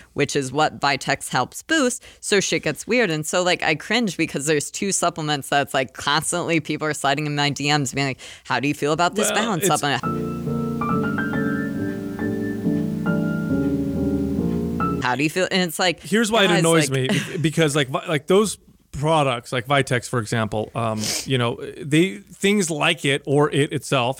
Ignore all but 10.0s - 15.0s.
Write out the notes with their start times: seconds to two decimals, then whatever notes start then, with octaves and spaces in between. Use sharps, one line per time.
10.03 F2 D3 F3 A#3 E6
10.46 F2 D3 F3 A#3
10.81 D6
10.89 G2 D3 A3 C#4 E6
11.03 F6
11.18 G6
11.33 G2 D3 A3 C#4 A6
11.76 A#1 A2 G3 D4
12.19 A#1 A2 G3 D4 A6
12.64 G2 E3 A3 D4
13.06 G2 E3 A3 D4 F6
13.49 E1 D2 C#3 G3 C#4
13.92 E1 D2 C#3 G3 C#4
14.37 E1 E2 C#3 F3 A#3
14.80 C#3 F3 A#3 E6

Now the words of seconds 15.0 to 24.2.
How do you feel? And it's like Here's why it annoys like- me because like like those products like Vitex for example um, you know they things like it or it itself